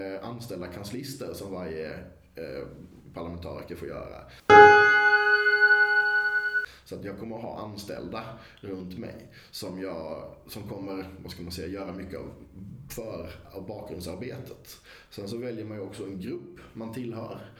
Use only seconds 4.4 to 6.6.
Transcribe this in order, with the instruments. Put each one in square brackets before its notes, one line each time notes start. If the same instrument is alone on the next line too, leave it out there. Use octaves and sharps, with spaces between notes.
[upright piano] G#4 [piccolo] F#6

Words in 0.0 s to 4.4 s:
anställda kanslister som varje eh, parlamentariker får göra.